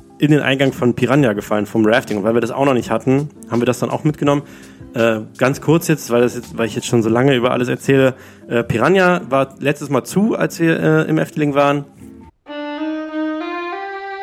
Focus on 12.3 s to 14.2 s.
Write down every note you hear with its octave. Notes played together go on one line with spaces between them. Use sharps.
D4
D#4
D#4
F4
G4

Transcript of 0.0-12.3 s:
in den Eingang von Piranha gefallen, vom Rafting. Und weil wir das auch noch nicht hatten, haben wir das dann auch mitgenommen. Äh, ganz kurz jetzt, weil, jetzt, weil ich jetzt schon so lange über alles erzähle. Äh, Piranha war letztes Mal zu, als wir äh, im Efteling waren.